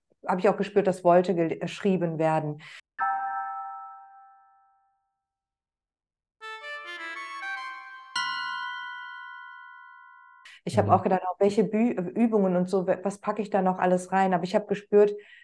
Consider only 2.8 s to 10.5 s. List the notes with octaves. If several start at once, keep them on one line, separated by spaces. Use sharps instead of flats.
G5 A#5 E6 G6 A6
A4
D5
F4
E4
C#6
G5
C6
B5 C6 F6 F#6 B6 G7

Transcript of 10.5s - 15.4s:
Ich mhm. habe auch gedacht, welche Bü Übungen und so, was packe ich da noch alles rein? Aber ich habe gespürt,